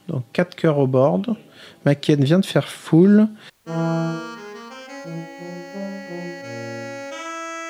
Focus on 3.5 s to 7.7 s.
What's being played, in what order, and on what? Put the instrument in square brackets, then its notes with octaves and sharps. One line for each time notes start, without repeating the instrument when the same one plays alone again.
[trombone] E3 [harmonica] A#3
[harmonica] G#3
A#3
C4
C#4
[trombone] E3 [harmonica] C#4
[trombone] F3
G3
F3
[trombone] A#2 [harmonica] C#4
[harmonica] E4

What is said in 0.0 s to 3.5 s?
Donc, 4 cœurs au board. Macken vient de faire full.